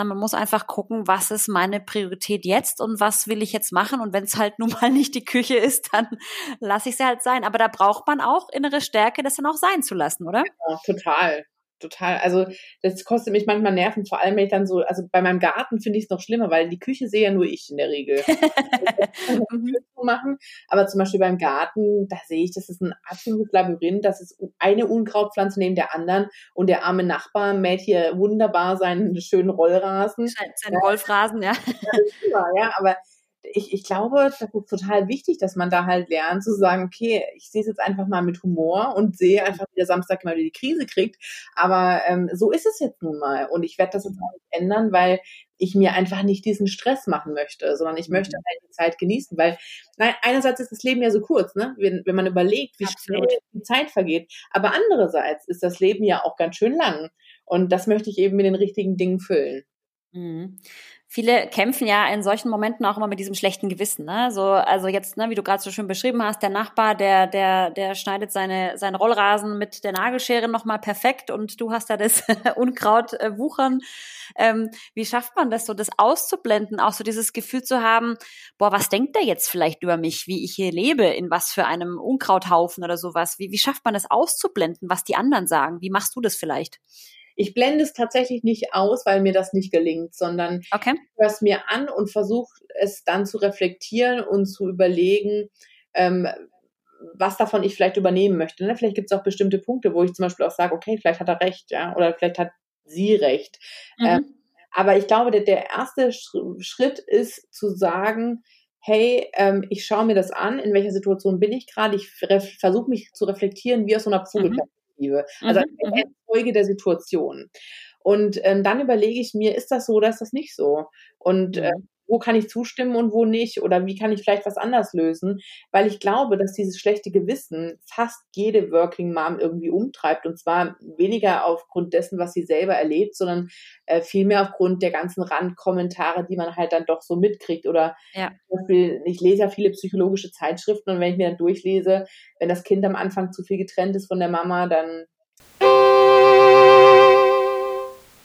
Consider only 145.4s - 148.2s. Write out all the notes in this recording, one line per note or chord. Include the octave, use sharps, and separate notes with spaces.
G4 C5